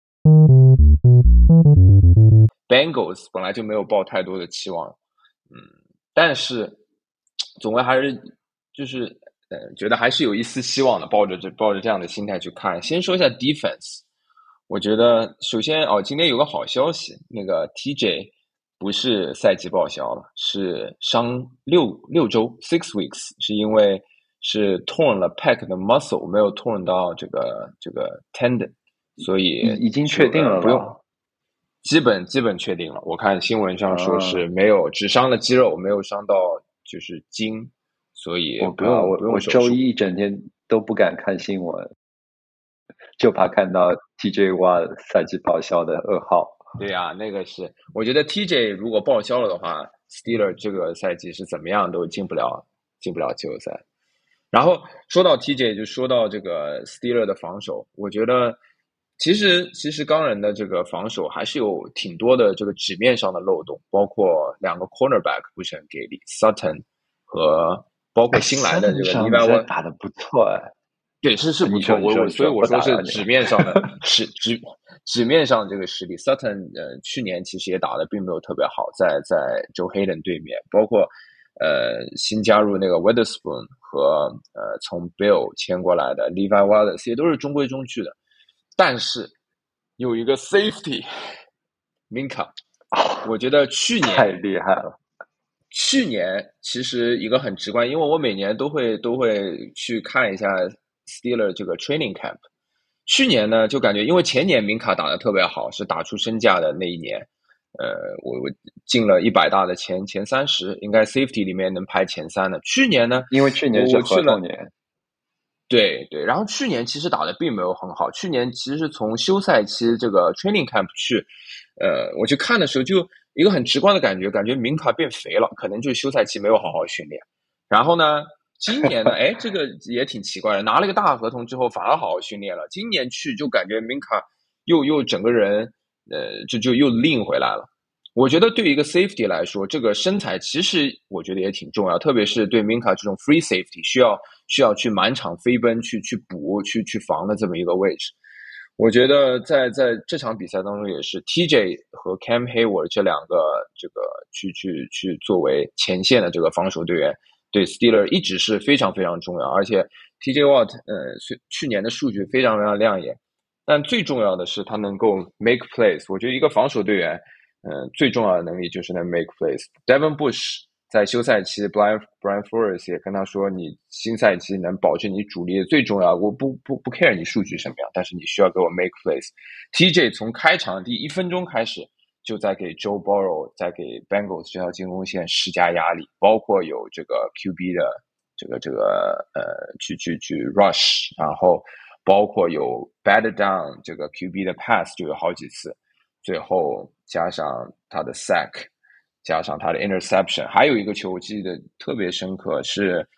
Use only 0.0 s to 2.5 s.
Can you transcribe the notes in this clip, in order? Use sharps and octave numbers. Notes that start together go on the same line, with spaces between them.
D#3
C3
D2
B2
A#1
E3
D3
F#2
G2
F2
A2
A2